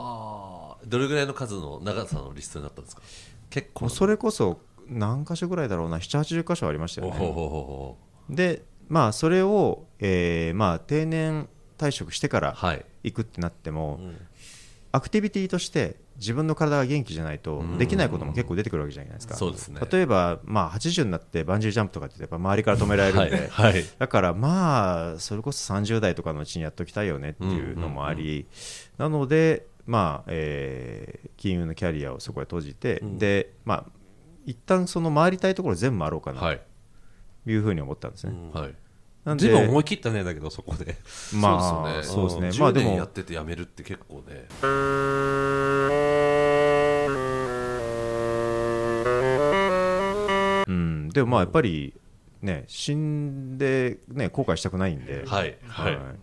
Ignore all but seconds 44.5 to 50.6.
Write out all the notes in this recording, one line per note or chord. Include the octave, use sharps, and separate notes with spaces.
C#3
D3
C#3
C3
B2
A#2
B2
C3
D3
G3
F#3
G3
G#3
G3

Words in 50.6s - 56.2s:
うん、でもまあやっぱりね死んで、ね、後悔したくないんで、はいはい。